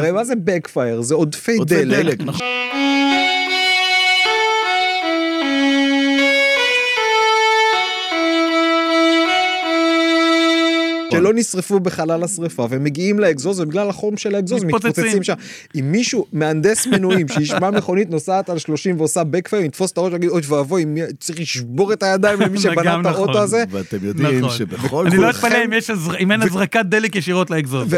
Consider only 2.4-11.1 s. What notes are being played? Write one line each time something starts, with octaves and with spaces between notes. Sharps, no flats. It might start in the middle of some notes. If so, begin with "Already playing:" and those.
Already playing: B3
C#4
F#4
F#4
A4
F#4
E4
C#4
C#5
B4
A4
F#4
E4
E4
E4
F#4
E4